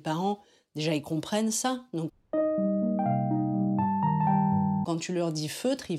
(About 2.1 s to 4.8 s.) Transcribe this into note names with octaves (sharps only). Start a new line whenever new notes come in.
D#4 D#5
G3
A#3
G5
C3 F5
D#4
G3
G2 A5
D#3 A#5
A5
G3 G5
G2